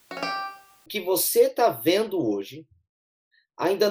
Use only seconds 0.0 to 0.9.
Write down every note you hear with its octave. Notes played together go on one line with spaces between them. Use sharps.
F#4
C#4
G4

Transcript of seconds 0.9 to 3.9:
que você está vendo hoje ainda